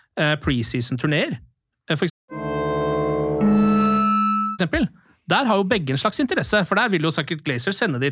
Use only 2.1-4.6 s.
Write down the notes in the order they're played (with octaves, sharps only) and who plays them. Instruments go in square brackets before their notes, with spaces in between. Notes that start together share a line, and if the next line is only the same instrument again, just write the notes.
[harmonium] D2 D3 A3 [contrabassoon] D#3 [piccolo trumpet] C5
[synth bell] G#3 [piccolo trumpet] E6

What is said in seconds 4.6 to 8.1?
Der har jo begge en slags interesse, for der vil jo sikkert Glazers sende de